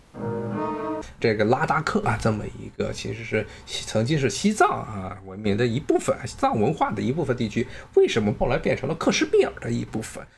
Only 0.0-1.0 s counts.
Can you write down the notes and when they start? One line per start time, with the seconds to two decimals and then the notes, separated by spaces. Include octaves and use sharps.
0.14 G#1 A#2
0.54 A3 D#4